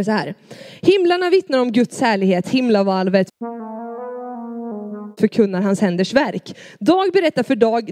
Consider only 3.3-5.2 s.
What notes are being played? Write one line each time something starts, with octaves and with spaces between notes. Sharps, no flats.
A#3
A3
A#3
B3
A#3
G#3
G#3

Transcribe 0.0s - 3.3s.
det så här. Himlarna vittnar om Guds härlighet, himlavalvet